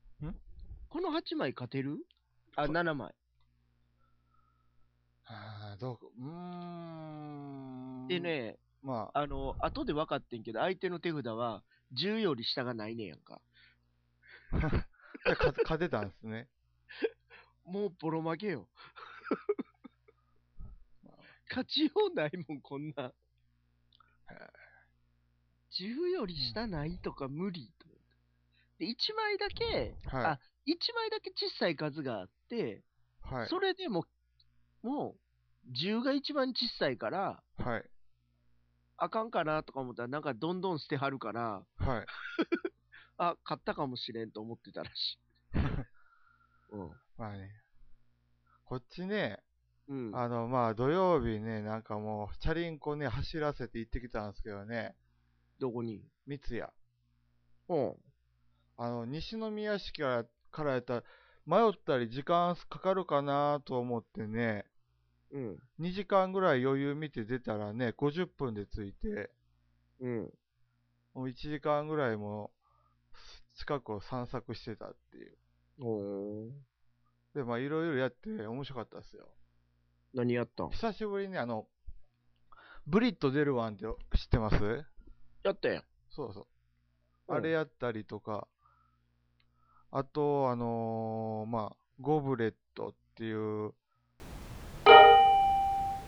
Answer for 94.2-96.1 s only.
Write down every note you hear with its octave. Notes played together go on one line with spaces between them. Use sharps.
G#4 A#4 D#5 G5 D7 F#7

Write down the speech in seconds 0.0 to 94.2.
この8枚勝てる？あ、か7枚。ああ、どう？か、うーん。で。ね、まあの、後で分かってんけど、相手の手札は10より下がないねやんか。あ、勝勝てたんですね。もうボロ負けよまあ。勝ちようないもん、こんな。へえ 10より下ないとか無理と思っ て。で、1枚だけ、はあ1枚だけ小さい数があって、い。はい。それでも、も う、10が一番小さいから、はい。あかんかなとか思ったら、なんかどんどん捨てはるから、はい。あ、買ったかもしれんと思ってたらしい。うん。まあね。こっちね、うん。あの、まあ、土曜日ね、なんかもう、チャリンコね、走らせて行ってきたんですけどね、どこに？三ツ谷。うん。あの、西宮市から、からやったら、迷ったり時間かかるかなと思ってね、うん。2時間ぐらい余裕見て出たらね、50分で着いて、うん。もう1時間ぐらいも 近くを散策してたっていう。おー。で、まあいろいろやって面白かったですよ。何やったん？久しぶりにあの、ブリッド出るワンって知ってます？やったやん。そうそう。うんあれやったりとか、あと、あのーまあ、ゴブレットっていう、